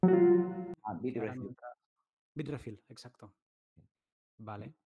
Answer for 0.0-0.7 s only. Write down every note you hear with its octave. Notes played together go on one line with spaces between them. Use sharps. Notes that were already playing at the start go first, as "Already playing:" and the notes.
F#3
F#4
F4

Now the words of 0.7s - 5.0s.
Ah, Bitrefill. Bitrefill, exacto. Vale.